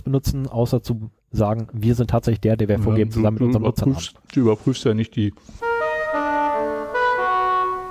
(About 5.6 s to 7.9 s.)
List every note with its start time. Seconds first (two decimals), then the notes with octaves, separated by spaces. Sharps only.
5.62 A#4
5.81 D#5
6.14 D4
6.54 A3
6.94 B4
7.18 F#4